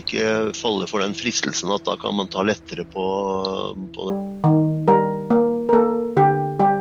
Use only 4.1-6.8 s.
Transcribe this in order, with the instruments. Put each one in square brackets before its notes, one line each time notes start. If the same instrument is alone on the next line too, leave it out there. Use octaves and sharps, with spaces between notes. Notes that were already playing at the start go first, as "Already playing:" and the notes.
Already playing: [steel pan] G3
D#3
G3 A#4
A#3
A#4
A#3 A4
D3 G4
G3 G4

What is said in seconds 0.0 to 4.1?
ikke falle for den fristelsen at da kan man ta lettere på, på